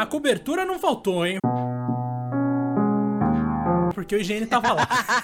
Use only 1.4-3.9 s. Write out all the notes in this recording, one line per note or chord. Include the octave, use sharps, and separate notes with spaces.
B2
B2
C#4
G#3
D#2
F3